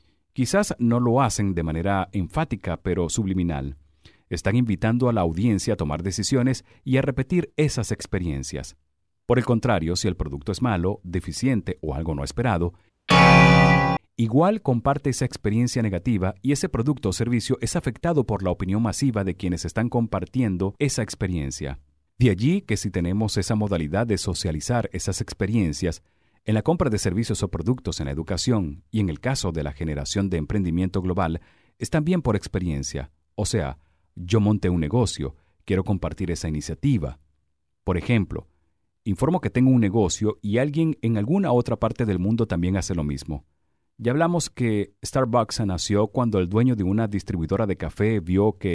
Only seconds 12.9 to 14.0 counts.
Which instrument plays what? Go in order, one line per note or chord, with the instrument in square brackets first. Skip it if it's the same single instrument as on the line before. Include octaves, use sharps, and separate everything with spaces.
[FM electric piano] B1 C#3 [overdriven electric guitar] F2 [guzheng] C#4 [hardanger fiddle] G4 B4